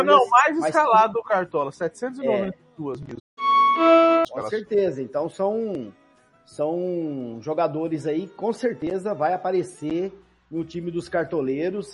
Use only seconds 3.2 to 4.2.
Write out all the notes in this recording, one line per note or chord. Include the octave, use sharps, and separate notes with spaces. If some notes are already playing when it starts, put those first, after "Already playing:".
C#6
E4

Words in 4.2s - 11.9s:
Com certeza, então são são jogadores aí, com certeza vai aparecer no time dos cartoleiros